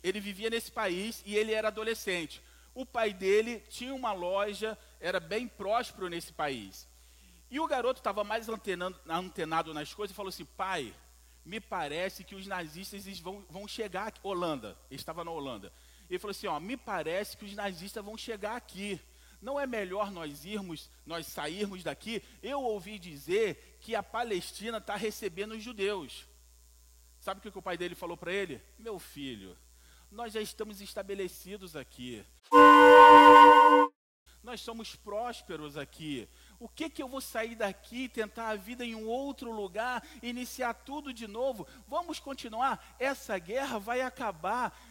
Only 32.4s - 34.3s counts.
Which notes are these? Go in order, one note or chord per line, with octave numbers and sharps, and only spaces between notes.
D4 B4 A#5 C6